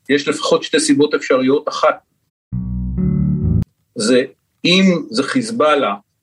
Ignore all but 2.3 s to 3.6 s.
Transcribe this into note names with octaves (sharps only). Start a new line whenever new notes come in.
B1
D2 F#3
A1 E2 G2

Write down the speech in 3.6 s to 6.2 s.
זה אם זה חיזבאללה